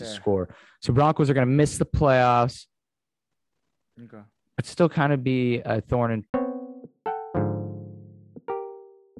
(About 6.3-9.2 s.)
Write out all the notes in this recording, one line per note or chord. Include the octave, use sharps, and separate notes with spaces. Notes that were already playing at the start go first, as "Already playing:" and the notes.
B3 C4 C#5
A4 F#5 G5
G#2 D3 F3
G4 A#4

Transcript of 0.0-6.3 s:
to score. So Broncos are gonna miss the playoffs. Okay. But still, kind of be a thorn in